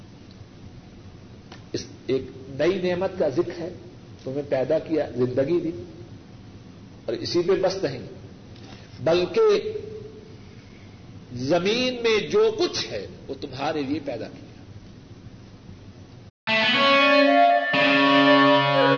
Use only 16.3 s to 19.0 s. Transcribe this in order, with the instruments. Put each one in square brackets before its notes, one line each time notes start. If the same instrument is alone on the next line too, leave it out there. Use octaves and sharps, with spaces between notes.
[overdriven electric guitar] A3
B3
[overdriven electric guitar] C#4 [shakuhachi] C#5
[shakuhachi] D5
F5
D5
[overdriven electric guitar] C#3
[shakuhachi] C#5
B4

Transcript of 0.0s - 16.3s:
اس ایک نئی نعمت کا ذکر ہے، تمہیں پیدا کیا زندگی دی اور اسی پہ بس نہیں۔ بلکہ زمین میں جو کچھ ہے، وہ تمہارے لیے پیدا کیا۔